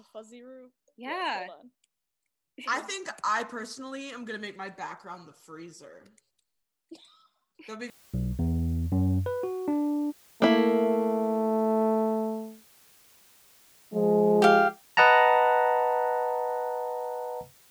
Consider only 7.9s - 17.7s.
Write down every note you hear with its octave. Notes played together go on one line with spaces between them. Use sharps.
B1
E2
F#2
B4
F#4
D4
A3 A#3 E4
F3 G#3
G4 F5
B4 D#5 F#5 A5 A#5